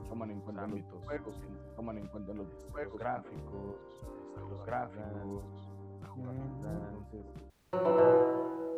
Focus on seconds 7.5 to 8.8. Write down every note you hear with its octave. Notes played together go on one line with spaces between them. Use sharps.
F#3
E3
B2